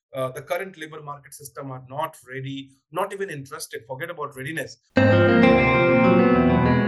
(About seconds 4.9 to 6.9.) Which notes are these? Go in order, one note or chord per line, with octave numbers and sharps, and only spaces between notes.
G#2 C4
F3
A#3
D2 C4
C3
F3
A#2
F#3
B3
E2
B2
G#3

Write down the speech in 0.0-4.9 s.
uh, the current labor market system are not ready not even interested. Forget about readiness.